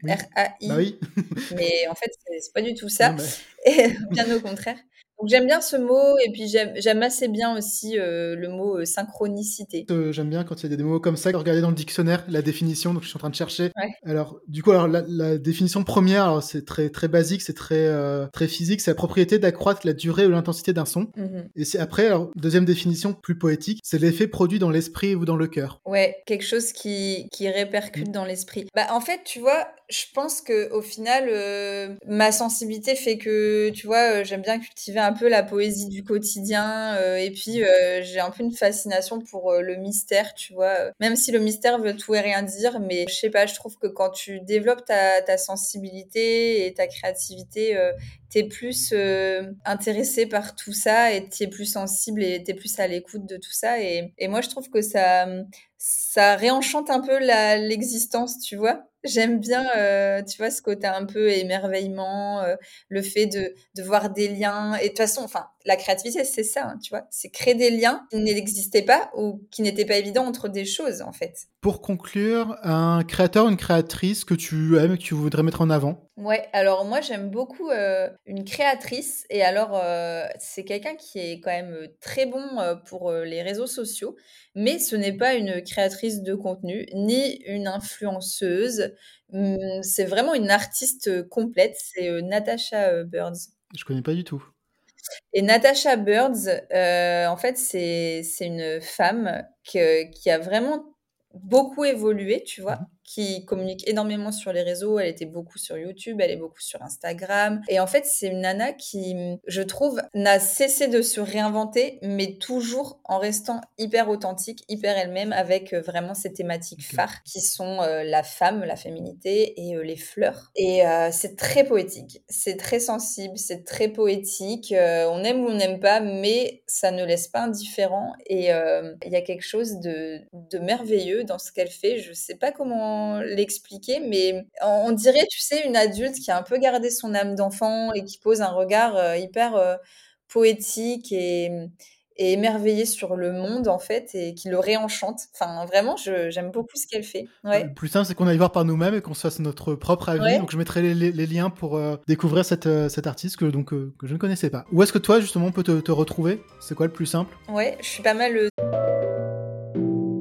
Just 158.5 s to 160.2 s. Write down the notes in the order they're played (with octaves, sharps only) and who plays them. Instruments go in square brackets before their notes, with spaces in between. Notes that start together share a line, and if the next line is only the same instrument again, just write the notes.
[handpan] A#2 A#3 B4 D5
C#5 E5
C#5
B4 D5
G4 B4
A#2 A#3
B2 F#3 A#3 E4 G4